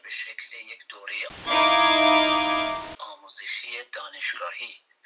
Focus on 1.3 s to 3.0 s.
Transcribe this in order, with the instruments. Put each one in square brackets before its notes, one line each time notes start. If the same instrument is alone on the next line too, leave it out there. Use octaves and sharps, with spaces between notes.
[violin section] D#4 E4 F5 D6 G#6